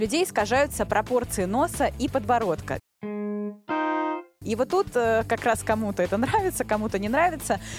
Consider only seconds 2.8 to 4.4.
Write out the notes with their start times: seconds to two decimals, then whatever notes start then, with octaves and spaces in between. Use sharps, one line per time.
3.03 G#3
3.69 D#4 F4 C5 G5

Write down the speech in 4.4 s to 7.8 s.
И вот тут э, как раз кому-то это нравится, кому-то не нравится.